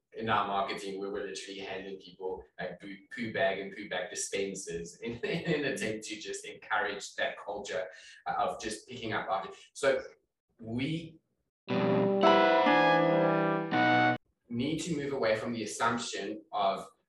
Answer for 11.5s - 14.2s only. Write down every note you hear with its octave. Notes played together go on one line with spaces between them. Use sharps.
F2 B2 G3
E4 B4 C5 F#5 B5
E3 D4 G#5
G3
B2 D#4 F#5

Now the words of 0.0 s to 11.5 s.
in our marketing, we were literally handing people like poo, poo bag and poo bag dispensers in, in an attempt to just encourage that culture uh, of just picking up after. So we